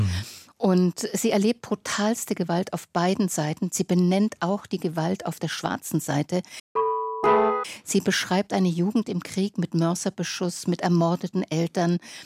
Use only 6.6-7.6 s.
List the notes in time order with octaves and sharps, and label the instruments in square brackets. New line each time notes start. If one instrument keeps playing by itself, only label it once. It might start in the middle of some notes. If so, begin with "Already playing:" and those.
[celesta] A4 B5 C#6
[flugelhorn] A3 [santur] G#4 B4